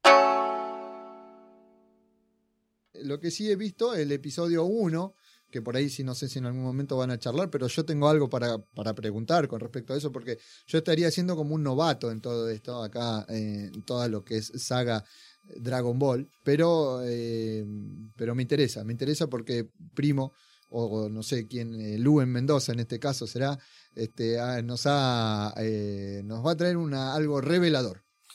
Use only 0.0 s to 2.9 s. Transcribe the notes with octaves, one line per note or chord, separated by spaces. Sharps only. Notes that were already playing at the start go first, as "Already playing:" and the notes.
F#3 A3 C#4 A4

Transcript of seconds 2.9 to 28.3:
lo que sí he visto, el episodio 1, que por ahí sí no sé si en algún momento van a charlar, pero yo tengo algo para, para preguntar con respecto a eso, porque yo estaría siendo como un novato en todo esto, acá, eh, en todo lo que es saga Dragon Ball, pero, eh, pero me interesa, me interesa porque Primo, o no sé quién, eh, Luen Mendoza en este caso será, este, ah, nos, ha, eh, nos va a traer una, algo revelador.